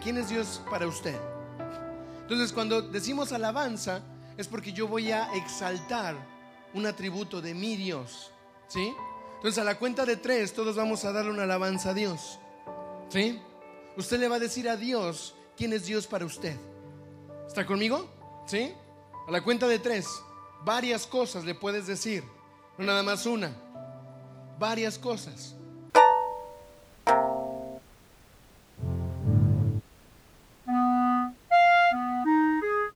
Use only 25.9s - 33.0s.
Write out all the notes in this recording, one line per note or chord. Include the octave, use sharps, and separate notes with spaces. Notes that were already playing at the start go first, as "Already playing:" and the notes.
B4 D5 A5 A#5
C3 A#3
F2 C3
G1 A2 D3
B3
F5
B3
D#4
G#4